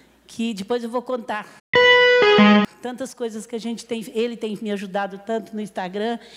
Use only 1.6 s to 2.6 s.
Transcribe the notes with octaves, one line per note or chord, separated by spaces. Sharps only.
B4
G#4
G#3